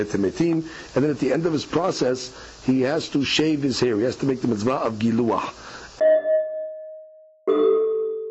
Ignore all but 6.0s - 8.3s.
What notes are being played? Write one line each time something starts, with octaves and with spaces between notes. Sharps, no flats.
D#5
G4 A4 D#6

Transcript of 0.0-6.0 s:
temetim. And then at the end of his process, he has to shave his hair. He has to make the mitzvah of giluah.